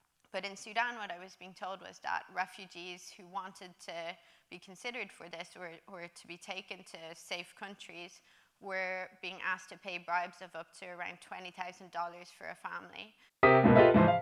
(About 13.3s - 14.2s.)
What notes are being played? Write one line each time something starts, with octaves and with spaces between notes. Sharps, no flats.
C3 G4 A#4 E5 D#6 B6
C#2 G#2 B2 A#3 B3
F4 G4 A4 B4 D#5 E5
G#2 E3 F3 C5
F5